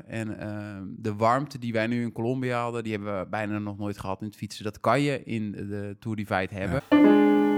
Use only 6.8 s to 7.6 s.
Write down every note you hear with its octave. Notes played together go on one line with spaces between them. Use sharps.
D4
G#3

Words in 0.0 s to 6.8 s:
En ehm, de warmte die wij nu in Colombia hadden, die hebben we bijna nog nooit gehad in het fietsen. Dat kan je in de Tour Divide hebben.